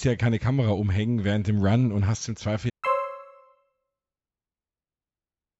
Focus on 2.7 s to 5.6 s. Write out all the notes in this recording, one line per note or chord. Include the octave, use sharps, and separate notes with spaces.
C5 C#5 C6 E6